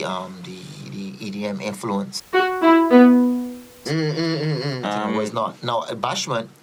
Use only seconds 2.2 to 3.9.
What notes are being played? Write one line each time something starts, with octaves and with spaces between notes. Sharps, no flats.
F#4
E4
B3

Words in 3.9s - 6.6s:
Mm, mm, mm, mm. Um, was not now Bashment.